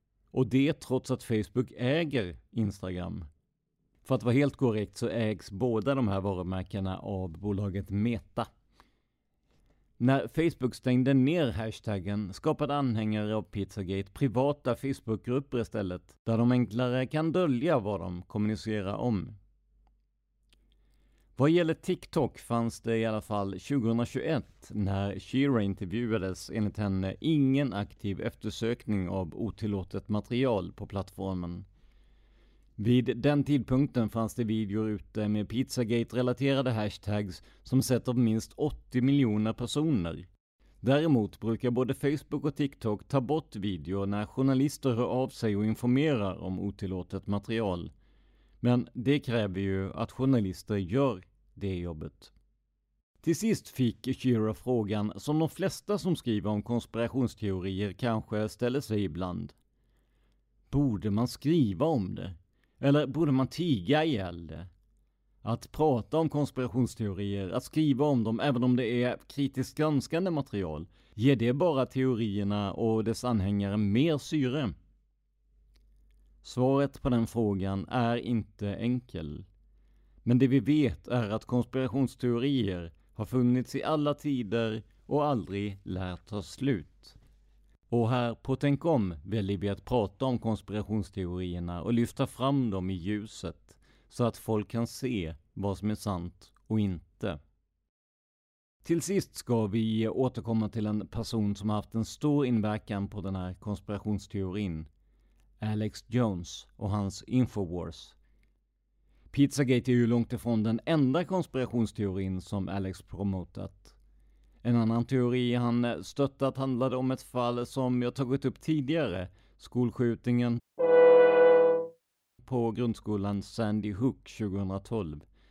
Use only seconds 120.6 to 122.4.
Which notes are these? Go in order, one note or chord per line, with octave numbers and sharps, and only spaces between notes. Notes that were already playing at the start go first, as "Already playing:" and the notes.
G#2 E3 B4